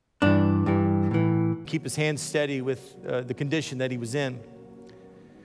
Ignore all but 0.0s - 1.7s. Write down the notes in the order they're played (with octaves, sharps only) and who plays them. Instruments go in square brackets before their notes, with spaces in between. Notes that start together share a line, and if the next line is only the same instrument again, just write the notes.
[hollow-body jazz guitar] G2 E3 D4
G2 E3
A2 E3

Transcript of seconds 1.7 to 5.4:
keep his hands steady with uh, the condition that he was in.